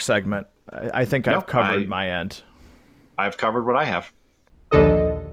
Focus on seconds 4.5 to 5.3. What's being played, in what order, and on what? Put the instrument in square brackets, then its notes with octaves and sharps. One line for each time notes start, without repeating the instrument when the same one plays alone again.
[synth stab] A#1 D#2 D3 A4 D#5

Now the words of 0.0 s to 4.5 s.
segment? I, I think I've covered I, my end. I've covered what I have.